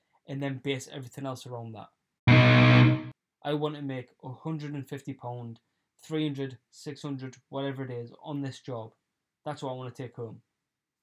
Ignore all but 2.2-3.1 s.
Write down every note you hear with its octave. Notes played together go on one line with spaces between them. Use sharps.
B2 D#4